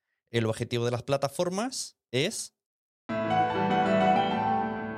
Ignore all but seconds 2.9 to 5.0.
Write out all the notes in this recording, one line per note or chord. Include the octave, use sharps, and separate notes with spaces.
A2 E5
E3
F#5
E3
A5
G3
A2 F#5
G3 E5
G3 F#5
A2 G5
A2 A5
A3
A2
A2